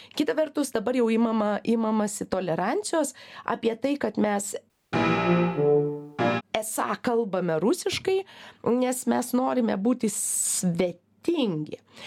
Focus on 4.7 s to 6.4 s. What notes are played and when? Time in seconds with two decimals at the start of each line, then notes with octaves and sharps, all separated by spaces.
4.93 A#1 A#2 E3 G3
5.25 F3
5.56 D3
6.19 A#2 G3 A#3 D4 F4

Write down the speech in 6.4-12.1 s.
esą kalbame rusiškai nes mes norime būti sveti skirtingi.